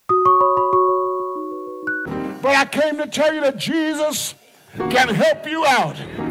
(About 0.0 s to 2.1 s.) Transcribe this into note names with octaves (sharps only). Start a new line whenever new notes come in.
F#4 D#6
C#5 C#6
C#5 B5
F#4 B5
F#4 C#6
C#5
C#5
F#4
D#4
B4
B4
D#4 F#6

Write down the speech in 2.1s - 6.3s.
But I came to tell you that Jesus can help you out.